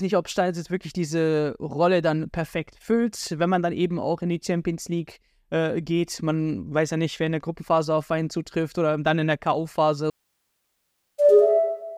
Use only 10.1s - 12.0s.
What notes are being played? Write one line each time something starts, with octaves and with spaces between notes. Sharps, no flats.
D5
G#4
E5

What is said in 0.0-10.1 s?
nicht, ob Stanisic wirklich diese Rolle dann perfekt füllt, wenn man dann eben auch in die Champions League äh, geht. Man weiß ja nicht, wer in der Gruppenphase auf einen zutrifft oder dann in der K.O.-Phase